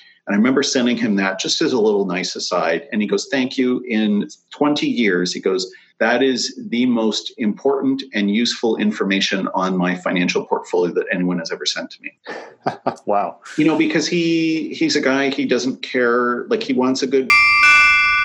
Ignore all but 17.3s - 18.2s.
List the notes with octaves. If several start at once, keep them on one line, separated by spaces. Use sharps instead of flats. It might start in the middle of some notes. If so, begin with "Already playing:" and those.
Already playing: D6 C7 D7
F#6 D7 E7
D6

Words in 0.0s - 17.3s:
And I remember sending him that just as a little nice aside. And he goes, Thank you. In 20 years, he goes, that is the most important and useful information on my financial portfolio that anyone has ever sent to me. wow. You know, because he he's a guy he doesn't care like he wants a good